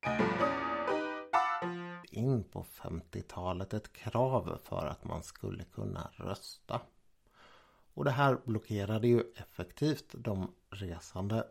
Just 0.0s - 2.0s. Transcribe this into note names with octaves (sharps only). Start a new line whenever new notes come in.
D2 D#5 G#5 D7
B1 G2 F3 A3
A#1 E2 C#4 D5 D#6
D#4 G4 B4
F5 F#5 A5 B5 D6 E6
F3